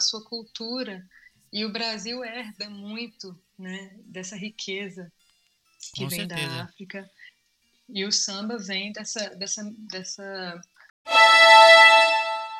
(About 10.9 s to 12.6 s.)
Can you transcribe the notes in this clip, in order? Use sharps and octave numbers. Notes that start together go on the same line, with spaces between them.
E5 A5